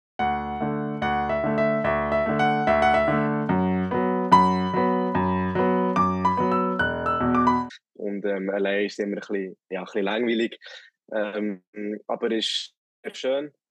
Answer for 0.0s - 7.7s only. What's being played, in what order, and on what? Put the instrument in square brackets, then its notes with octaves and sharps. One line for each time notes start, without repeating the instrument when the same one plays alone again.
[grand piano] D2 F#5
D3 A3
D2 F#5
E5
D3 A3
E5
D2 E5
E5
D3 A3
F#5
D2 E5
F#5
E5
D3 A3
F#2
F#3 B3
F#2 B5
F#3 B3
F#2
F#3 B3
F#2 D6
B5
F#3 B3
E6
E1 F#6
E6
E2 B2
D6
B5